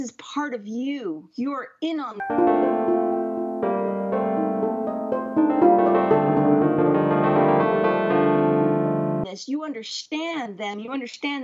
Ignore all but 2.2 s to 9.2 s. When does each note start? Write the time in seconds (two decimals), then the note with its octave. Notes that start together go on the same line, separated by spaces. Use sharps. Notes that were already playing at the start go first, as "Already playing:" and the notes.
Already playing: G5
2.30 A#3 D4
2.38 F4
2.47 A3 C4
2.63 C5
2.88 F4
3.12 G5
3.37 F4
3.63 G3 A#3 A4
3.87 D#5
4.12 A3 C4 C5
4.37 D#4
4.63 A4
4.87 D#5
5.12 C5
5.37 D4 D#4
5.50 C4
5.61 G3 A#3 F4
5.78 A3 C4
5.86 D5
5.95 A3 C4
6.11 D3 A4
6.28 D#3
6.37 D4
6.45 D3
6.61 D#3 F4
6.78 D3 F3
6.86 D5
6.94 D#3 G3
7.11 F3 A3 A4
7.23 A3 C4
7.36 G3 A#3 D4
7.48 A#3
7.60 A3 D#4
7.73 G3
7.84 F3 A3 D#5
8.10 D3 F3 A#4
8.35 C4
8.60 D#4
8.86 D#5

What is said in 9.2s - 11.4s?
this. You understand them. You understand